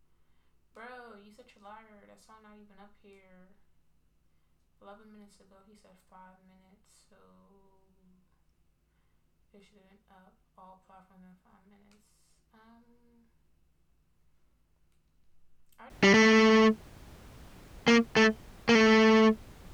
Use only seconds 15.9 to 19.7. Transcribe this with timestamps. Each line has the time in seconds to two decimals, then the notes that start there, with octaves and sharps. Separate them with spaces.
16.03 G3
16.14 A3
17.88 A#3
18.16 A3
18.69 A#3
18.75 A3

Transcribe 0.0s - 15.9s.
Bro, you such a liar. That song not even up here. 11 minutes ago, he said 5 minutes, so it should have been up all platforms in 5 minutes. Um, I